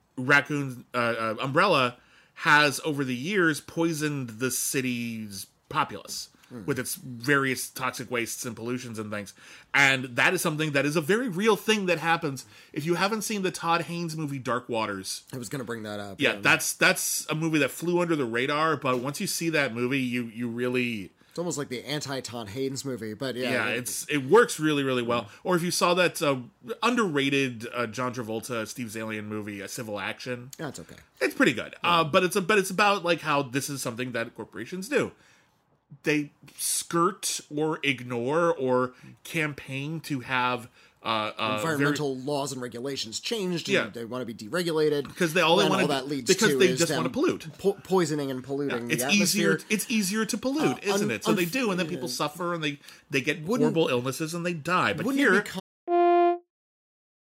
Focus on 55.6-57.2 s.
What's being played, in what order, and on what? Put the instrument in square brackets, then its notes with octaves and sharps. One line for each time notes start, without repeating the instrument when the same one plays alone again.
[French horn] F4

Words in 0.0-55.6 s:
Raccoon uh, uh, Umbrella has over the years poisoned the city's populace. With its various toxic wastes and pollutions and things. And that is something that is a very real thing that happens. If you haven't seen the Todd Haynes movie Dark Waters, I was going to bring that up. yeah, that's that's a movie that flew under the radar, but once you see that movie, you you really it's almost like the anti Todd Haynes movie, but yeah, yeah, it's it works really really well. Or if you saw that uh, underrated uh, John Travolta Steve Zaillian movie, A Civil Action, that's okay. it's pretty good. Uh, but it's a but it's about like how this is something that corporations do. They skirt or ignore or campaign to have uh, uh, very- Environmental laws and regulations changed. And Yeah. they want to be deregulated because they all they want to that leads because to they just want to pollute. po- poisoning and polluting It's the easier. atmosphere. It's easier to pollute, Uh, isn't un- it? So they do, and then people suffer and they they get horrible illnesses and they die. But here be they